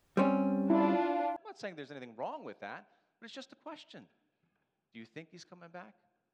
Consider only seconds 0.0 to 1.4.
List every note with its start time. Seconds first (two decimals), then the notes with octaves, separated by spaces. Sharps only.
0.17 G3 C4 C#4
0.70 D4 E4 F4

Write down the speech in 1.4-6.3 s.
I'm not saying there's anything wrong with that, but it's just a question. Do you think he's coming back,